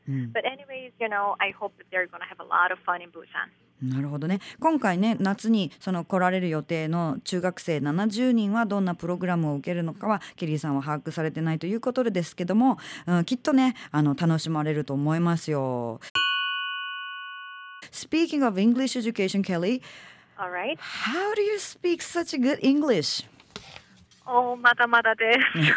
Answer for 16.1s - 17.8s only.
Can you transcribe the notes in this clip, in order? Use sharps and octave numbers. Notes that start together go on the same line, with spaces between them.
C#6 F#6 D#7 F7 F#7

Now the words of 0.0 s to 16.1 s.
But anyways, you know, I hope that they're going to have a lot of fun in Busan. なるほどね今回ね夏にその来られる予定の中学生70人はどんなプログラムを受けるのかはケリーさんは把握されてないということですけども、うん、きっとねあの楽しまれると思いますよ。